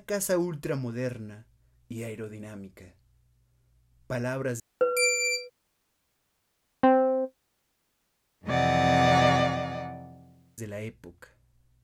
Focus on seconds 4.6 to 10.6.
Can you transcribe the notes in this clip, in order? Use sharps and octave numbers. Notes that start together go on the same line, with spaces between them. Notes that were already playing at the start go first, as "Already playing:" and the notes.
B4
D7
C4
F2 C3 E3 D5 D#5 F#5